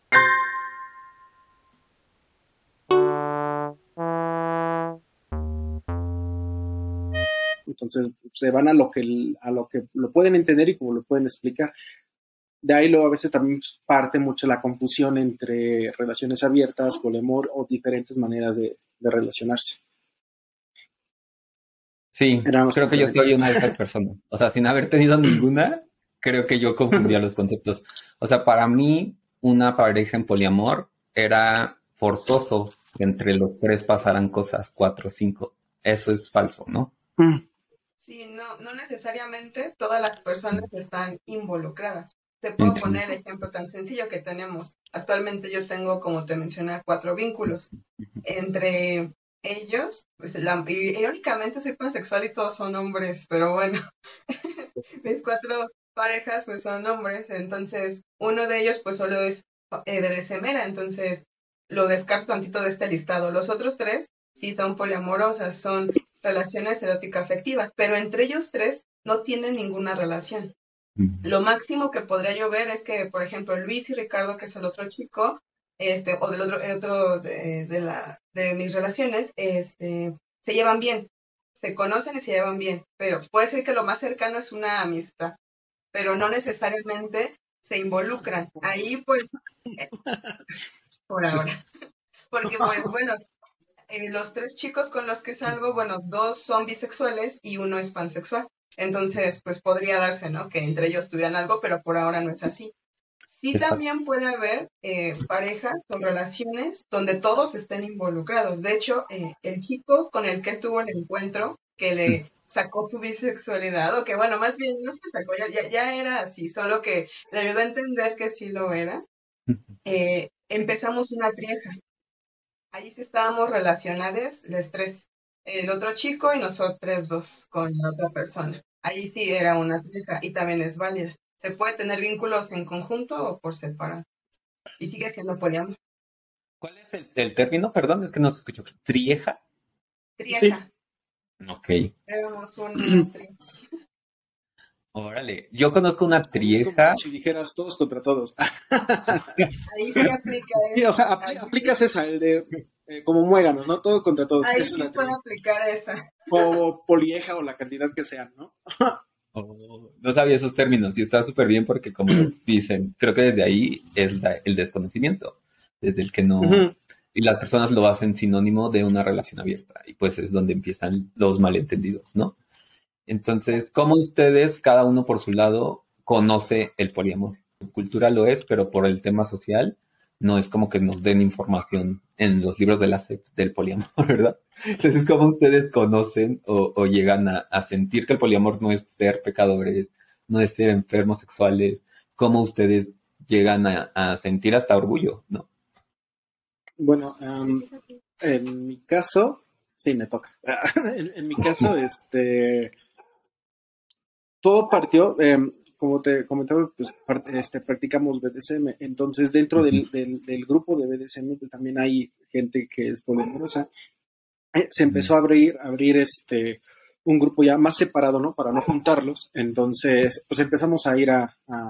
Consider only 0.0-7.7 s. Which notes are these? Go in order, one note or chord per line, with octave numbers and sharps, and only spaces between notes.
C6 G6 A6 A#6 C7
D3 F#4
E3
D#2
F2
D#5